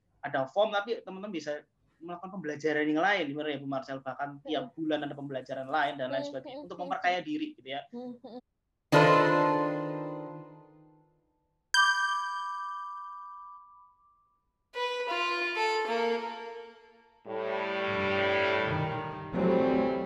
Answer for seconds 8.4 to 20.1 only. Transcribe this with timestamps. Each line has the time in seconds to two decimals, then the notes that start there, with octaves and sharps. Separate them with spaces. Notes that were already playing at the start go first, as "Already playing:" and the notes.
8.92 D#3 D4 F4 A4 B4 C5
11.74 B5 D6 G6
14.75 B4
15.09 F4
15.56 A4
15.87 A#3
17.28 A2 G3
17.90 G2
18.65 D#3
19.34 E3 F#3 G3 A3 C4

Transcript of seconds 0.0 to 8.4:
ada form tapi teman-teman bisa melakukan pembelajaran yang lain gimana ya Bu Marcel bahkan hmm. tiap bulan ada pembelajaran lain dan lain hmm, sebagainya untuk memperkaya diri gitu ya